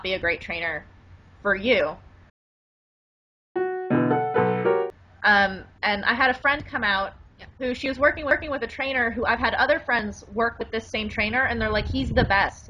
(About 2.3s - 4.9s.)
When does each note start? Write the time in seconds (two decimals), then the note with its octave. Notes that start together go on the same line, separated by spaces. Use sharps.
3.56 F#4
3.90 B2 D3 E3
4.10 A4 F#5
4.34 B1 A4 B4
4.64 F#4 G4 A#4 C#5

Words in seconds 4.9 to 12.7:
Um, and I had a friend come out who she was working working with a trainer who I've had other friends work with this same trainer, and they're like, he's the best.